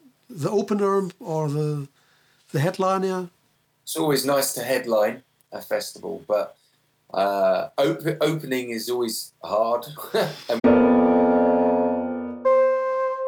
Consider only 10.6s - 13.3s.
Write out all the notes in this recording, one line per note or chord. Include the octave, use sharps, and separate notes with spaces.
F2 B3 A#4 D5
C5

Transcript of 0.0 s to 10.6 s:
the opener or the the headliner? It's always nice to headline a festival, but uh, op- opening is always hard, and